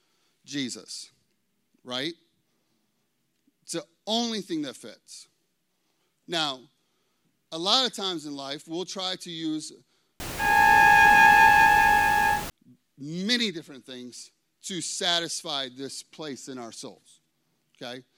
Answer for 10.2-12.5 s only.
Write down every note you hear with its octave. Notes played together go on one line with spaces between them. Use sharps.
G#5 A5